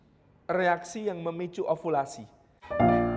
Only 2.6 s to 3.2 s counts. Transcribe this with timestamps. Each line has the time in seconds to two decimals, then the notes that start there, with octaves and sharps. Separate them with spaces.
2.71 D5
2.79 A#1 A#2 F3 F5
2.88 D5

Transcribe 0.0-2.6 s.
reaksi yang memicu ovulasi.